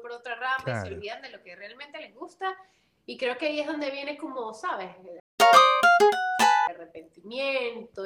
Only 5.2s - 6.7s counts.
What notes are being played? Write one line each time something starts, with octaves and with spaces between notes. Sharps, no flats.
A#4 C#5 F5
C5 D5 D6 D#6
F5
G#4
F#5
B4 G#5 A5 B5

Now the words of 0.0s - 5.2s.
por otra rama y se olvidan de lo que realmente les gusta. Y creo que ahí es donde viene como, ¿sabes? El